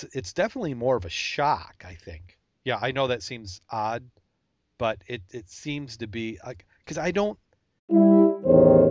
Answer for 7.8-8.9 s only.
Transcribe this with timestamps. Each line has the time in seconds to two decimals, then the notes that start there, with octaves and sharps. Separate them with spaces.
7.91 G3 E4
8.45 A1 E2 D#3 G4 C5 C#5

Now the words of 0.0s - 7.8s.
it's definitely more of a shock. I think. Yeah, I know that seems odd, but it it seems to be like because I don't